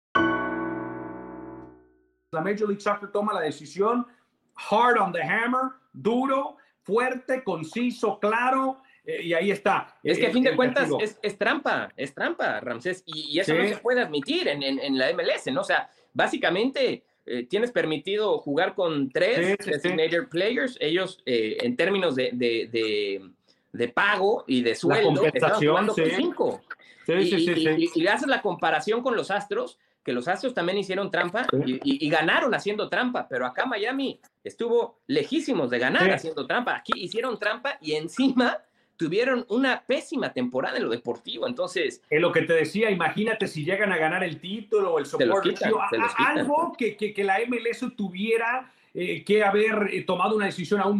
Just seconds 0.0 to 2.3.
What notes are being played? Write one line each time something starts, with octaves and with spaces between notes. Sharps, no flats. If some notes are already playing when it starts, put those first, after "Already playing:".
B1 E4 C#6 F#6 F#7